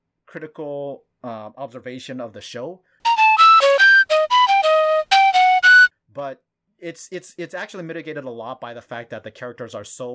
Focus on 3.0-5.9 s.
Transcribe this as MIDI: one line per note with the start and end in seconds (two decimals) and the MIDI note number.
3.05 3.16 82
3.17 3.38 81
3.38 3.61 88
3.62 3.77 73
3.79 4.02 91
4.10 4.25 75
4.30 4.48 83
4.48 4.61 79
4.63 5.00 75
5.12 5.32 79
5.34 5.58 78
5.63 5.84 90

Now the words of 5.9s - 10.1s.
but it's it's it's actually mitigated a lot by the fact that the characters are so